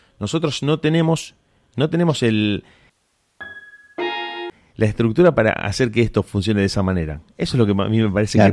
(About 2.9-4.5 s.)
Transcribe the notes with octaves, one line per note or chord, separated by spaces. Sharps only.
G#6
F4 A4 G#5 A#5 C7